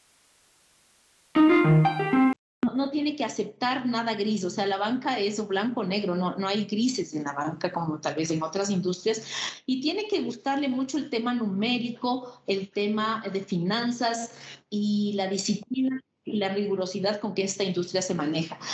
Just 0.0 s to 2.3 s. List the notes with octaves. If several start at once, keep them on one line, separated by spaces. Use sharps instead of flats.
D#4
F4
D#3
G5
G4
C4